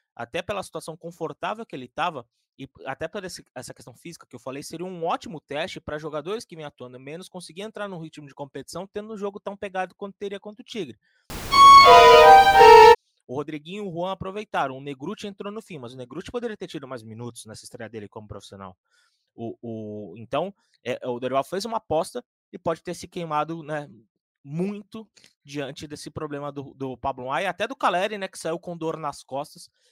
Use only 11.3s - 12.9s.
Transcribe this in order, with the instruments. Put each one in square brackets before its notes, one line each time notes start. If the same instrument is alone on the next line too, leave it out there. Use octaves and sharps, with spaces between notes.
[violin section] C#6
A#4 B4 D#5 F5
G5
A4 A#4 A#5